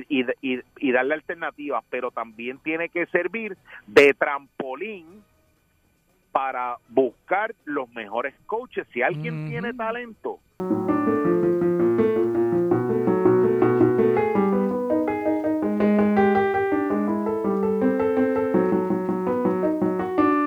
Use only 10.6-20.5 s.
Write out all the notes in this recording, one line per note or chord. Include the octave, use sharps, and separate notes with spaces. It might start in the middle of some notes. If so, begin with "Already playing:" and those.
Already playing: F#3
A2
D4
A3
F3
F3
F3
A#2
A3
A#2
A#2
F3
B2
A3
F#3
B2
A3
B2
B2
A3
G#4
G3
B3
B3
D#4
G#4
D#4
D#4
G#3
G#3
G#3
G4
G4
G4
D4
G#3
E4
A4
G3
A4
C4
A4
C4
A4
F#3
F#3
F#3
F#3
B3
F#3
D#4
F#3
F#4
D4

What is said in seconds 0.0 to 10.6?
y, y, y darle alternativas, pero también tiene que servir de trampolín para buscar los mejores coaches. Si alguien tiene talento,